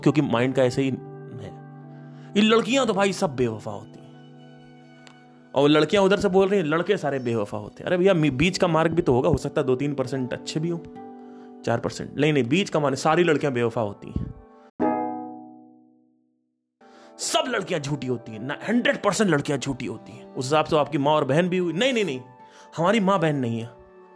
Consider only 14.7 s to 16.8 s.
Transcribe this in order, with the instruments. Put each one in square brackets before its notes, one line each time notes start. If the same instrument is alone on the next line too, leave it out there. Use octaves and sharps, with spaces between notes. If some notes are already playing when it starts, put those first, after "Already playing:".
[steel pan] B3 D#4 G#4